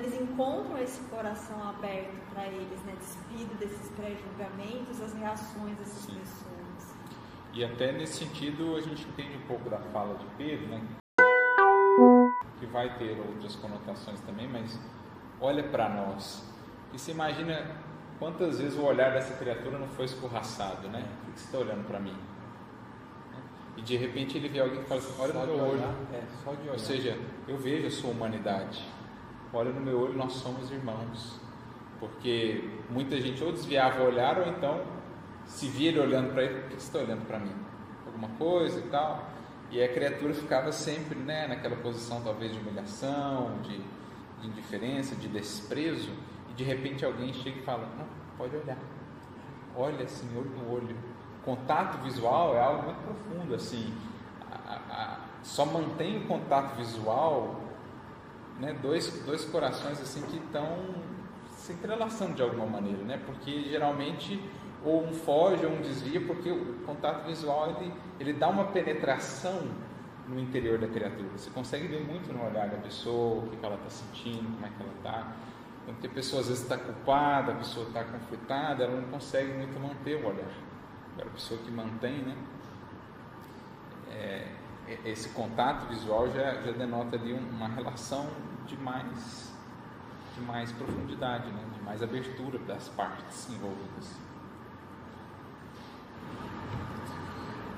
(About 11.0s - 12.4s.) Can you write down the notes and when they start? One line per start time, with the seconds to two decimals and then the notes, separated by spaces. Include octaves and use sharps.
11.18 B4
11.58 G4
11.98 B3